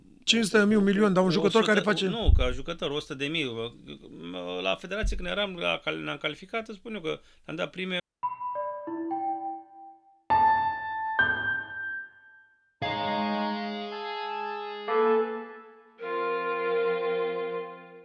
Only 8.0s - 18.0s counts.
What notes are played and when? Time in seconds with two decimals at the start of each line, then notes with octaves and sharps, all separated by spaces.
8.23 B5
8.55 D5
8.87 E4
9.11 G5
10.30 A5
11.19 G6
12.82 D#4 G#4 C#5 D#5 F5 G#5
13.92 G#5 A5 E6
14.88 A#3 A4 B4 G#5 A5
16.00 F3 C4 F4 A#4